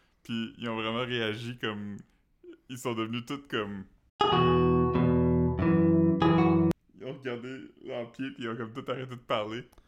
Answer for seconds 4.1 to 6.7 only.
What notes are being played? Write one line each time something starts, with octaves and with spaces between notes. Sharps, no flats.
G#4
E2 B2 F#4
E2 B2
F#2 E3
F#2 E3 G#4
F#4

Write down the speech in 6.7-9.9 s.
Ils ont regardé leur pied, puis ils ont comme tout arrêté de parler.